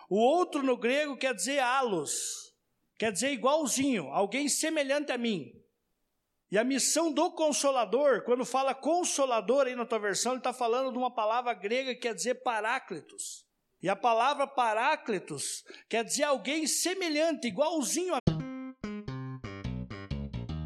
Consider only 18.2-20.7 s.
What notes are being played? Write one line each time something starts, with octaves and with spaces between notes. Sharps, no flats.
D#3
C4
G#3
C3
G2
B1
G2
C#2
A#1
D#2